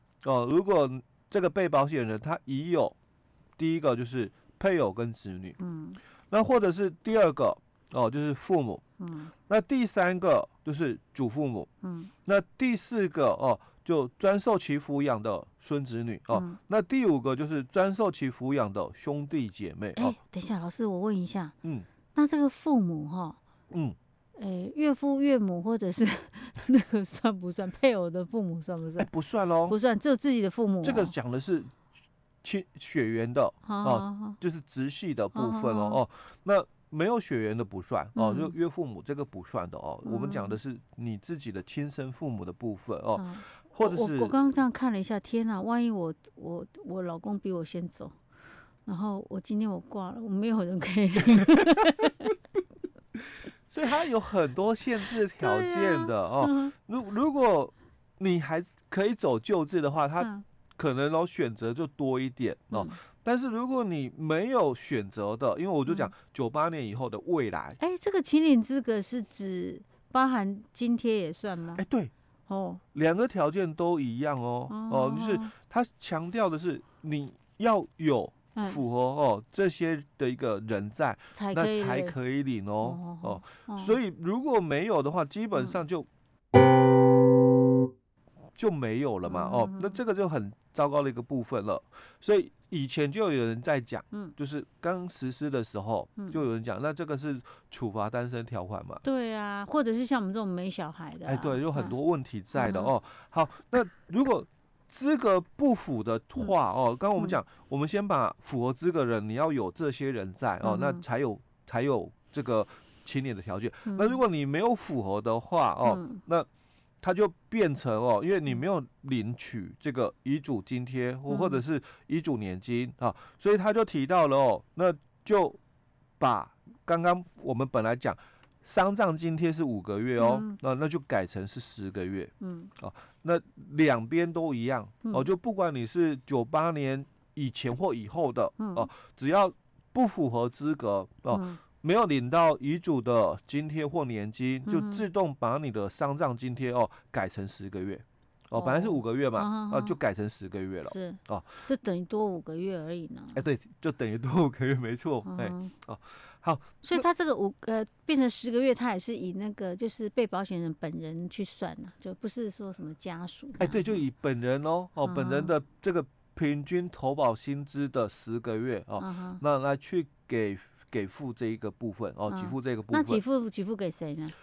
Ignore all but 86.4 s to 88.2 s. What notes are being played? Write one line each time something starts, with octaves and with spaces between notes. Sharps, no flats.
C3 B4 G5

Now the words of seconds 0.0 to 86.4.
哦，如果这个被保险人他已有第一个就是配偶跟子女，嗯，那或者是第二个哦，就是父母，嗯，那第三个就是祖父母，嗯，那第四个哦，就专受其抚养的孙子女。哦，嗯、那第五个就是专受其抚养的兄弟姐妹。哎、欸，等一下，老师，我问一下，嗯，那这个父母哈，嗯，哎、欸，岳父岳母或者是那个算不算？配偶的父母算不算？哎、欸，不算喽，不算，只有自己的父母、哦。这个讲的是。亲血缘的哦，就是直系的部分哦哦，那没有血缘的不算哦，就岳父母这个不算的哦。我们讲的是你自己的亲生父母的部分哦，或者是我刚刚这样看了一下，天哪！万一我我我老公比我先走，然后我今天我挂了，我没有人可以。所以它有很多限制条件的哦。如如果你还可以走救治的话，它可能哦选择就多一点哦。但是如果你没有选择的，因为我就讲九八年以后的未来，哎，这个请领资格是指包含津贴也算吗？哎，对。哦，两个条件都一样哦。哦，就是他强调的是你要有符合哦这些的一个人在，那才可以领哦哦。所以如果没有的话，基本上就